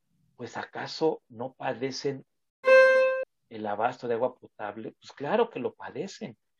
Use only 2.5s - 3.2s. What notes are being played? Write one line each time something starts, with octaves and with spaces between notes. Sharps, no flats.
C5